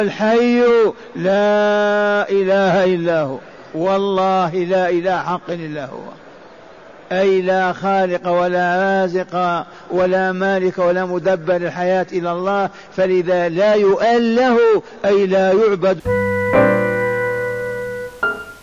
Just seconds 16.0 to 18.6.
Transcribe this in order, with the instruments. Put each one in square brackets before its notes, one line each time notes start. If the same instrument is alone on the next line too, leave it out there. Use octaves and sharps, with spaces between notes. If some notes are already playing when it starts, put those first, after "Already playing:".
[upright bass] G2 [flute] B4
[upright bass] A#2 G3 [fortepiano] C4 D4
[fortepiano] F6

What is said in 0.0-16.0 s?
الحي لا إله إلا هو. والله لا إله حق إلا هو. أي لا خالق ولا رازق ولا مالك ولا مدبر الحياة إلى الله فلذا لا يؤله أي لا يعبد